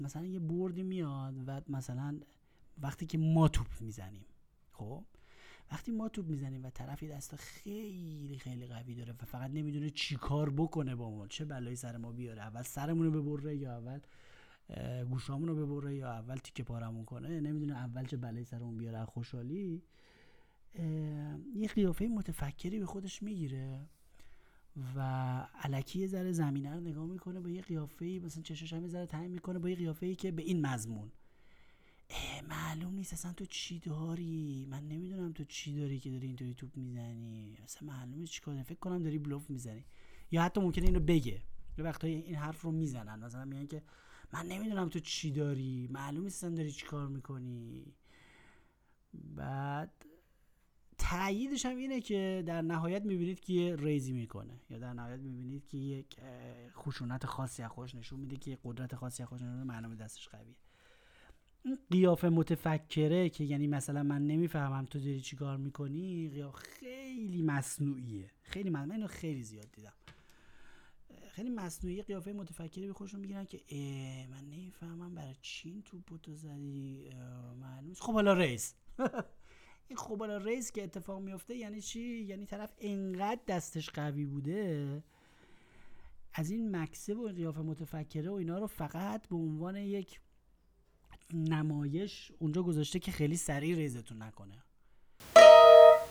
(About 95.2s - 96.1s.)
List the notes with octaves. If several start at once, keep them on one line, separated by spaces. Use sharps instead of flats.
A#4 D#5 E5